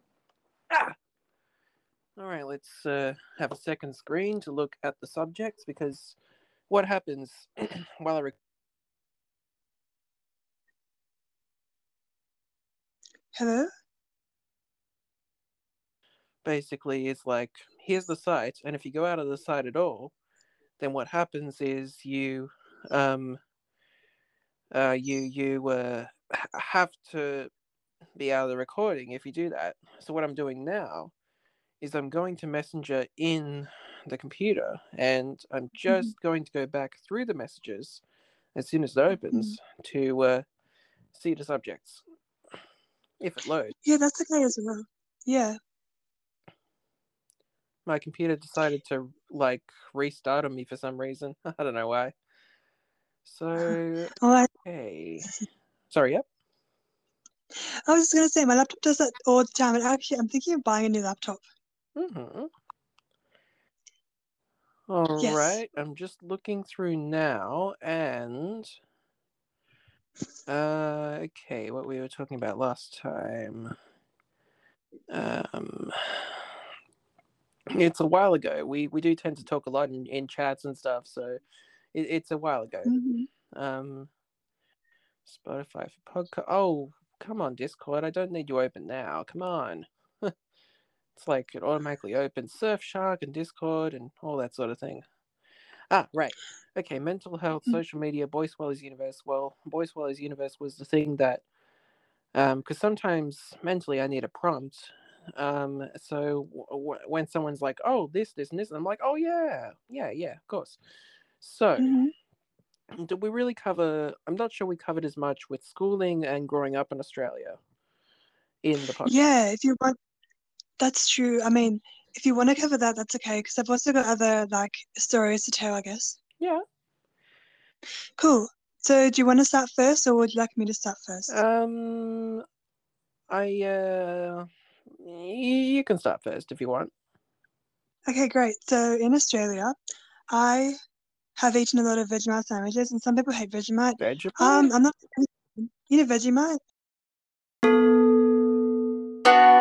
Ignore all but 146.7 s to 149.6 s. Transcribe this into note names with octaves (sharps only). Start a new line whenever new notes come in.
B3 A4
B3 D4 F#4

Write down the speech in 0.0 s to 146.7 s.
ah, all right, let's uh, have a second screen to look at the subjects because what happens while I rec- Hello. basically is like here's the site, and if you go out of the site at all, then what happens is you um uh you you uh have to be out of the recording if you do that. So what I'm doing now is I'm going to Messenger in the computer and I'm just going to go back through the messages as soon as it opens to uh, see the subjects if it loads. Yeah, that's okay as well. Yeah. My computer decided to like restart on me for some reason. I don't know why. So right. okay. Sorry, yep. I was just gonna say my laptop does that all the time, and actually, I'm thinking of buying a new laptop. Mm-hmm. All Yes. right, I'm just looking through now, and uh, okay, what we were talking about last time. Um, it's a while ago. We we do tend to talk a lot in, in chats and stuff, so it, it's a while ago. Mhm. Um, Spotify for podcast. Oh, come on, Discord. I don't need you open now. Come on. It's like it automatically opens Surfshark and Discord and all that sort of thing. Ah, right. Okay, mental health, Mhm. social media, Boy Swallows universe. Well, Boy Swallows universe was the thing that, um, because sometimes mentally I need a prompt. Um, so w- w- when someone's like, "Oh, this, this, and this," I'm like, "Oh yeah, yeah, yeah, of course." So Mhm. did we really cover i'm not sure we covered as much with schooling and growing up in australia in the podcast Yeah, if you want, that's true. I mean, if you want to cover that, that's okay. Because I've also got other like stories to tell, I guess. yeah Cool. So, do you want to start first, or would you like me to start first? um i uh you can start first if you want Okay, great. So, in Australia, I have eaten a lot of Vegemite sandwiches, and some people hate Vegemite. vegemite Um, I'm not. You know Vegemite?